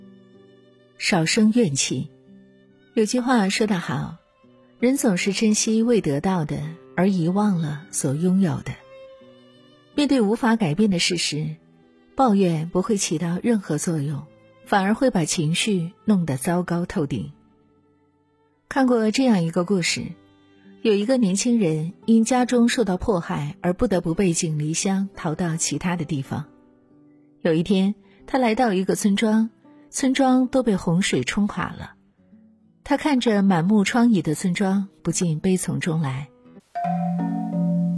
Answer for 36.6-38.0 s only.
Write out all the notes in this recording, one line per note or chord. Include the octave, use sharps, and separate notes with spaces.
F5
F3 F#5
A3 C#4
F3